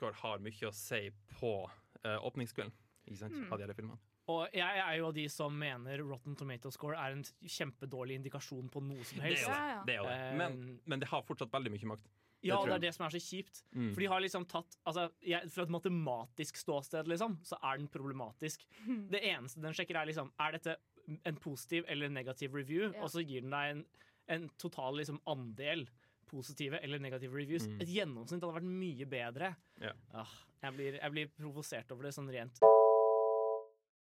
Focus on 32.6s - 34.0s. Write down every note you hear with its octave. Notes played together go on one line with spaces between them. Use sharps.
A4 C#5 E5 G5 B5